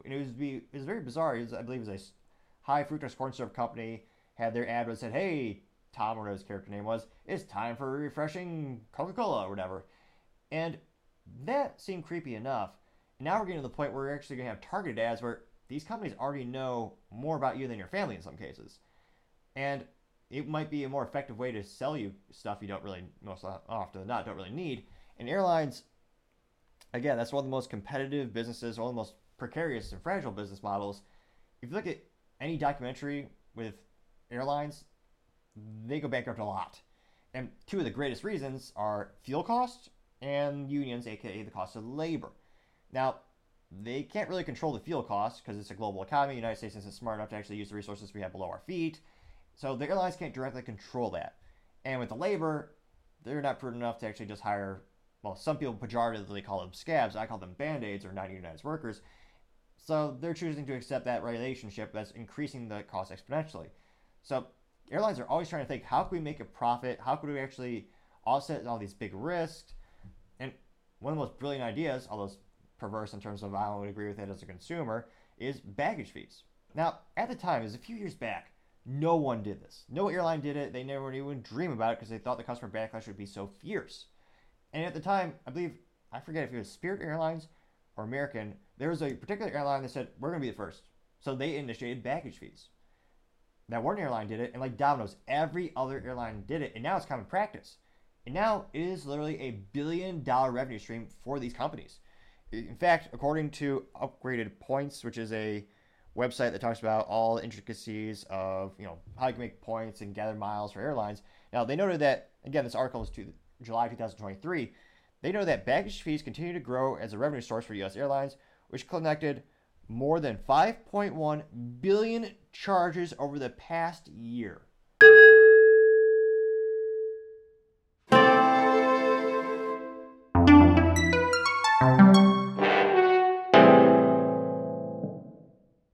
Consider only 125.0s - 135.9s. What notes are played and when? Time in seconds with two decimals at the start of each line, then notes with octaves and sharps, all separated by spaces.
125.01 A4 G#6
128.12 C4 E4 A4 C5 D5
130.35 F2
130.47 D4
130.61 F2
130.77 E4
130.96 B6
131.13 B4
131.33 F6
131.46 C#6
131.64 A5
131.81 C3
131.99 G3
132.14 C#6
132.57 D2 G2 B2 D#3 G4
132.92 F#4
133.54 A2 C3 E3 G3 C4 G#4